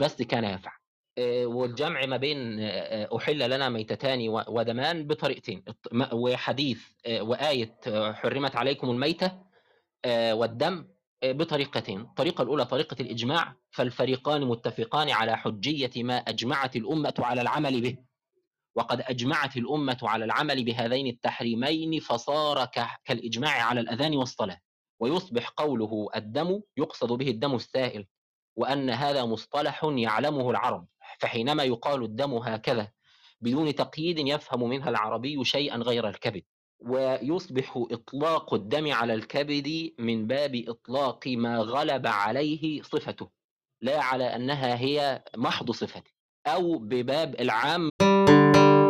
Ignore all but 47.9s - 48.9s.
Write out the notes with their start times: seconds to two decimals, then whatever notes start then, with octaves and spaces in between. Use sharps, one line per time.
48.00 G3
48.27 D3
48.54 G3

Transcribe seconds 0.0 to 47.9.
بس كان يفعل. والجمع ما بين أحل لنا ميتتان ودمان بطريقتين. وحديث وآية حرمت عليكم الميتة والدم بطريقتين. الطريقة الأولى طريقة الإجماع فالفريقان متفقان على حجية ما أجمعت الأمة على العمل به. وقد أجمعت الأمة على العمل بهذين التحريمين فصار كالإجماع على الأذان والصلاة ويصبح قوله الدم يقصد به الدم السائل وأن هذا مصطلح يعلمه العرب فحينما يقال الدم هكذا بدون تقييد يفهم منها العربي شيئا غير الكبد. ويصبح إطلاق الدم على الكبد من باب إطلاق ما غلب عليه صفته لا على أنها هي محض صفته. أو بباب العام